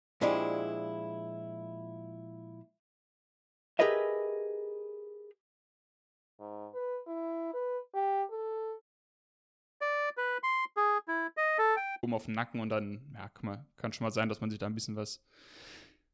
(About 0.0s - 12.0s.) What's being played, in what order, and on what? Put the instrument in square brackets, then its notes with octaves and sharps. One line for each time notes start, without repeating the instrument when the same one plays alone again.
[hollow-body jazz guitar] A#2 F3 G#3 D4 E4 G4
G4 G#4 A#4 B4 D#5 E5
[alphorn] G#2
B4
E4
B4
G4
A4
[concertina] D5
B4
C6
G#4
E4
D#5
A4
G5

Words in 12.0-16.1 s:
oben auf den Nacken und dann, ja, kann, man, kann schon mal sein, dass man sich da ein bisschen was